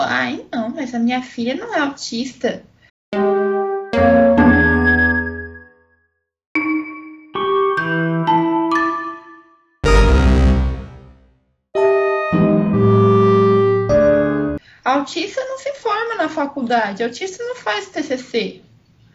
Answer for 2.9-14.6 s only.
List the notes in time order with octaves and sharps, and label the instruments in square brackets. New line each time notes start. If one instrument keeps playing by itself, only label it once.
[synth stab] G#3 [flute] G4
[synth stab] F2 A#3 [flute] C#5
[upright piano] E2 [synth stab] D4 [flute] G#6
[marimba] D#4
[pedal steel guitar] G4 C#6
[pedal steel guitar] E3 [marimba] G6
[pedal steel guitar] E4 [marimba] A5
[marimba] D6 A6
[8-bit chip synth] G1 A#4 D#6
C2
[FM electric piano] G4 E5 A5 [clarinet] D#5
[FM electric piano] E3 D#4 G4 [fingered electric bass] F#3 G#3 B3
[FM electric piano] A2 [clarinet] G4
[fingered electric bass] D2 [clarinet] G#4 [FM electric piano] D5